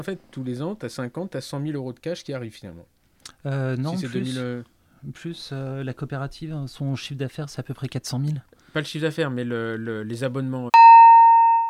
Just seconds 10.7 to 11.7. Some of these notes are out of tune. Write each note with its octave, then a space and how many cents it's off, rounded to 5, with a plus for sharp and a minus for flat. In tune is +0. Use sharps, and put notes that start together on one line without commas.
A#5 -25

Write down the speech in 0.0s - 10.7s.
En fait, tous les ans, tu as 50, tu as 100 000 euros de cash qui arrivent finalement. Non, si c'est plus, 2000, euh, plus la coopérative, son chiffre d'affaires, c'est à peu près 400 000. Pas le chiffre d'affaires, mais le, le- les abonnements.